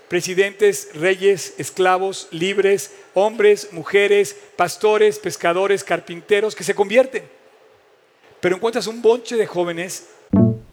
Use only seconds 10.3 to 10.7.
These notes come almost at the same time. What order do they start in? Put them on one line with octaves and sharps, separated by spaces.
G2 A3 A#2